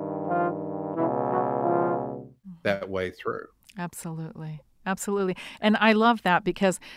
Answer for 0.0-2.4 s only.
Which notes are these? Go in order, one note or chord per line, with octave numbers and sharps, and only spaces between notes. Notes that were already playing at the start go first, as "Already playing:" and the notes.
Already playing: G2 D#3
F3 F4
C#2 B2 E3 E4
F#3 F#4
F3 F4